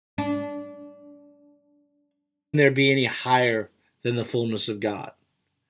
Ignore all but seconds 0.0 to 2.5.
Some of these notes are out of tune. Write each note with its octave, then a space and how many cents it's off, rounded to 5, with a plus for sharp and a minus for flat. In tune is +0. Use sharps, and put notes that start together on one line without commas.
D4 -20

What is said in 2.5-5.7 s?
there be any higher than the fullness of God.